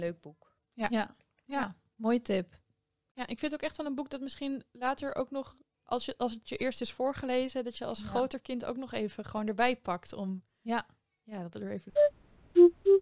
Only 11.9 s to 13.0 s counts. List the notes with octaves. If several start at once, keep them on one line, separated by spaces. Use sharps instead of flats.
D5
F4
G4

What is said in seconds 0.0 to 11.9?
leuk boek. ja. ja. mooie tip. Ja, ik vind het ook echt wel een boek dat misschien later ook nog, als, je, als het je eerst is voorgelezen, dat je als Ja. groter kind ook nog even gewoon erbij pakt om Ja. ja, dat er even